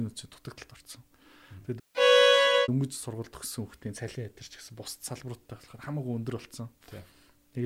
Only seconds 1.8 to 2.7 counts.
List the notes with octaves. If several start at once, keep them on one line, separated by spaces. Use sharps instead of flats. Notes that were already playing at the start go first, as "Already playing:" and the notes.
B4 C#5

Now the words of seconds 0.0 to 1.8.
нөөцийн дутагдалд орсон. Тэгээд